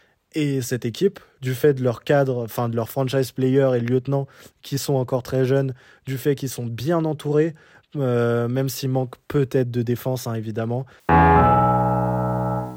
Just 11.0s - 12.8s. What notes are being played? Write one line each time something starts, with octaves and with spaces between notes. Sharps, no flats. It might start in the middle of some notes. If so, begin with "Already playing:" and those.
E2 C#3
B1 G#5 E6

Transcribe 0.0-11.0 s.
Et cette équipe, du fait de leur cadre, enfin de leurs franchise players et lieutenants qui sont encore très jeunes, du fait qu'ils sont bien entourés, euh, même s'il manque peut-être de défense, hein, évidemment.